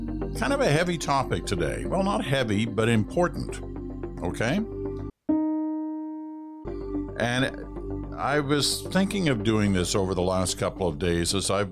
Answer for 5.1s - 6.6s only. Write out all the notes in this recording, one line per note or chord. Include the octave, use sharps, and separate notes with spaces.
D#4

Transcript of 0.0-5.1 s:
kind of a heavy topic today. Well, not heavy, but important. Okay?